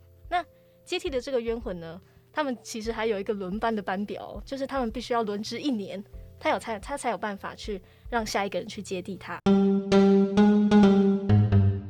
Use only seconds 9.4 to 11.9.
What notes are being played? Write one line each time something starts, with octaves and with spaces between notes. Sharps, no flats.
G3
G3
G#3
G#3
G3
G#2
G2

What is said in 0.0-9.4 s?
那接替的这个冤魂呢？他们其实还有一个轮班的班表，就是他们必须要轮值一年，他有才他才有办法去让下一个人去接替他。